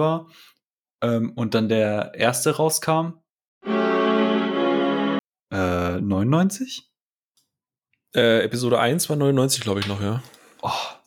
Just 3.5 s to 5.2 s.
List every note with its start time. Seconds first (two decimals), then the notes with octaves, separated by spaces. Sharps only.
3.65 F#3 A3 C#4 G4
4.52 E3 G#3 C#4 F4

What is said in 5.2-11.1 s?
Äh, 99? Äh, Episode 1 war 99, glaube ich, noch, ja. Oh,